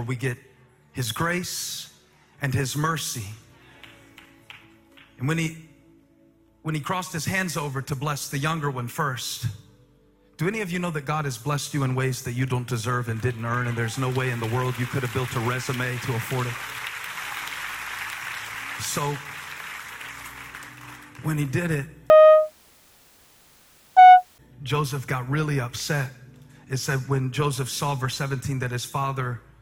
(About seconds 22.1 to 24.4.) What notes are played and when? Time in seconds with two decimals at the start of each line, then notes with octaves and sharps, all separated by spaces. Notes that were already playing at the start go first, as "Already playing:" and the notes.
Already playing: D#5
23.98 F#5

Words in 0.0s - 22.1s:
We get his grace and his mercy. And when he when he crossed his hands over to bless the younger one first, Do any of you know that God has blessed you in ways that you don't deserve and didn't earn, and there's no way in the world you could have built a resume to afford it? So, when he did it,